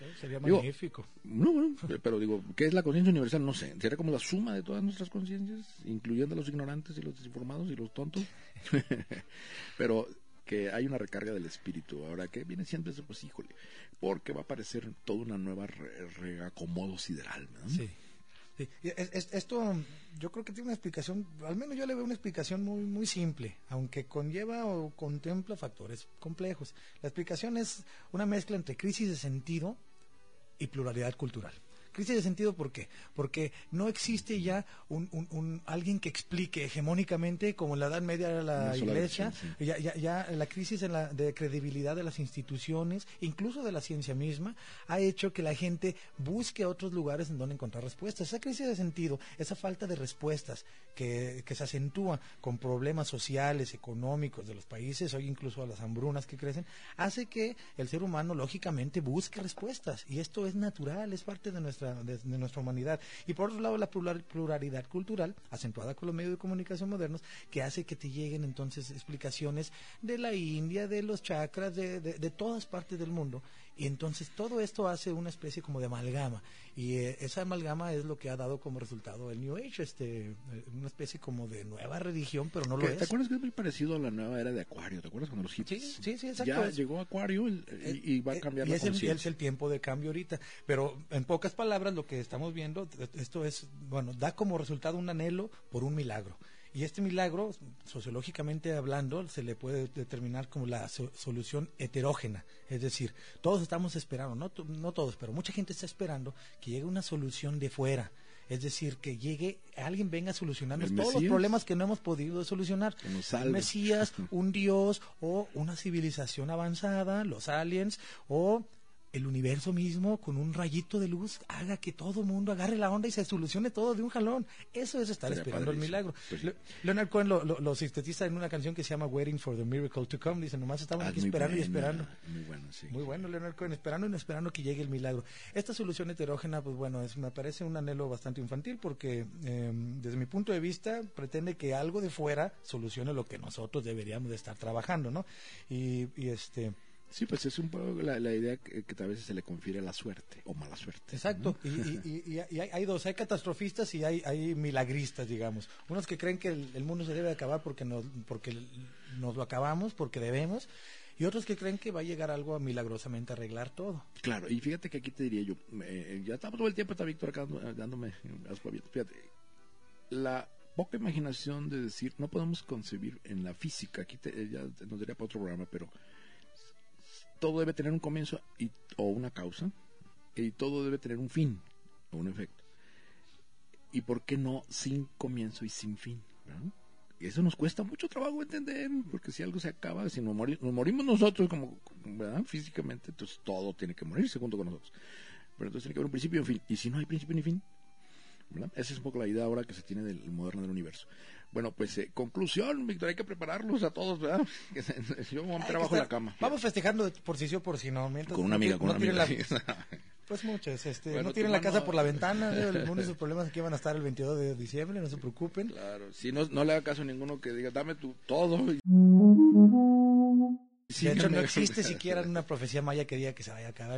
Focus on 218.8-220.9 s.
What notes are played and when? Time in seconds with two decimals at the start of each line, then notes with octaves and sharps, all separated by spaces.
218.86 F#3
219.20 G#3
219.37 D#4
219.53 G#3
219.70 B3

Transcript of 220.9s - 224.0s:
de hecho, no existe siquiera una profecía maya que diga que se vaya a acabar